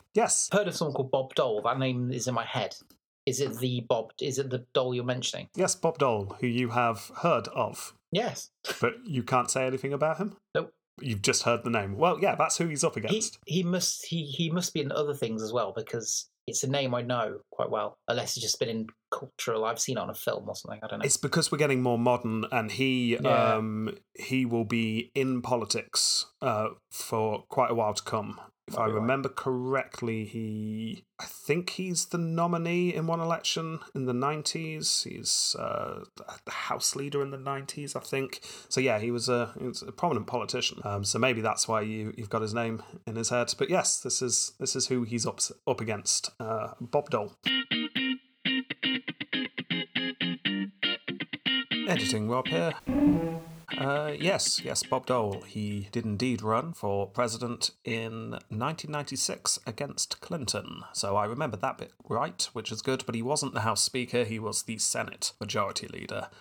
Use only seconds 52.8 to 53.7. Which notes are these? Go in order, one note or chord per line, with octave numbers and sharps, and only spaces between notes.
C4
C#4
D4
F3
E3